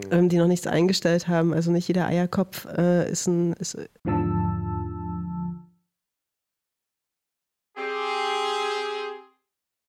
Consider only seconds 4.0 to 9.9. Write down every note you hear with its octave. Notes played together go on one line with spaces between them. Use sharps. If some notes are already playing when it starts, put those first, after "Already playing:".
E2 G#2 D3 F3 A5 E6
C4 G4 G#4